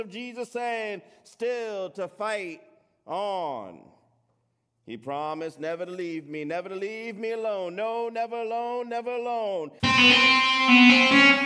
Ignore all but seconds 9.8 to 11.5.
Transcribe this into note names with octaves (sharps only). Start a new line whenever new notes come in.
C4
B3
C4
B3
C4
C#4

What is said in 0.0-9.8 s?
of Jesus saying, still to fight on. He promised never to leave me, never to leave me alone. No, never alone, never alone.